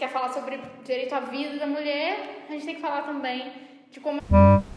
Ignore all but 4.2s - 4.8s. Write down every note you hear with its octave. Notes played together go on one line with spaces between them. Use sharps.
E2 G3
F#2
G2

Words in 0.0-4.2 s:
quer falar sobre direito à vida da mulher, a gente tem que falar também de como